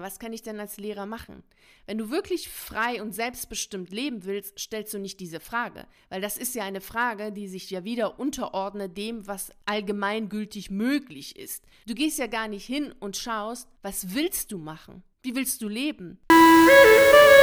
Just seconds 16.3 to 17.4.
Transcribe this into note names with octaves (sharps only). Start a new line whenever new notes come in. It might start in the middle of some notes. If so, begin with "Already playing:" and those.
Already playing: E4
C#5
A4
C#5
D5
C#5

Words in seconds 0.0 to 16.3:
Was kann ich denn als Lehrer machen? Wenn du wirklich frei und selbstbestimmt leben willst, stellst du nicht diese Frage. Weil das ist ja eine Frage, die sich ja wieder unterordnet dem, was allgemeingültig möglich ist. Du gehst ja gar nicht hin und schaust, was willst du machen? Wie willst du leben?